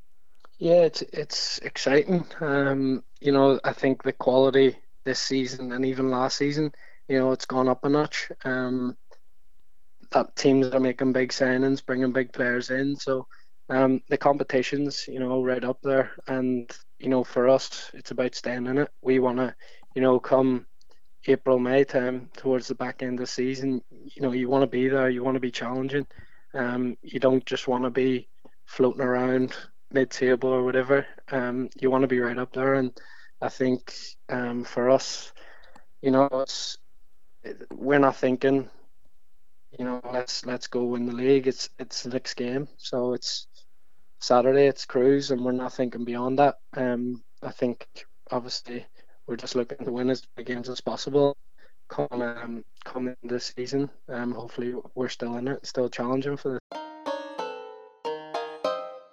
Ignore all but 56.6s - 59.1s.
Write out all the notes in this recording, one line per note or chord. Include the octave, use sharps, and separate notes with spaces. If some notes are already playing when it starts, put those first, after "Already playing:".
D#4 F5
D4 D#4 C#5
C4 A4 B4
D#3 A#4
D#3 D#5 F5 G#5
C5 D#5 E5 G5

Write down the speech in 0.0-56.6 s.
Yeah, it's it's exciting. Um, you know, I think the quality this season and even last season, you know, it's gone up a notch. Um, that teams are making big signings, bringing big players in. So um, the competitions, you know, right up there. And, you know, for us, it's about staying in it. We want to, you know, come April, May time towards the back end of the season, you know, you want to be there, you want to be challenging. Um, you don't just want to be floating around mid table or whatever. Um, you want to be right up there. And I think um, for us, you know, it's, we're not thinking you know, let's let's go win the league. It's it's the next game, so it's Saturday. It's Cruise, and we're not thinking beyond that. Um, I think obviously we're just looking to win as many games as possible. Come um, come this season, um, hopefully we're still in it, still challenging for the